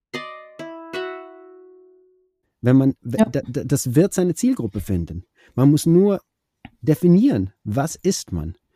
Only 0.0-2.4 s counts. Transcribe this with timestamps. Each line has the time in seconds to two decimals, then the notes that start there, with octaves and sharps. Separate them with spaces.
0.14 D5 D#5 C6
0.59 E4
0.93 F#4 E5 F#5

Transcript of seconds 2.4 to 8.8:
Wenn man, ja. das wird seine Zielgruppe finden. Man muss nur definieren, was ist man?